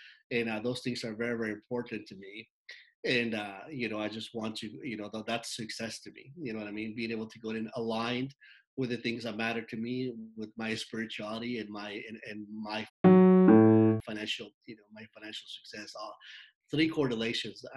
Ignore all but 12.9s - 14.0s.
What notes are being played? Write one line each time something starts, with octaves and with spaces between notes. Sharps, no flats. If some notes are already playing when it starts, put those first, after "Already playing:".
F#3
A2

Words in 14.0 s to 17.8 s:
financial, you know, my financial success. All, three correlations.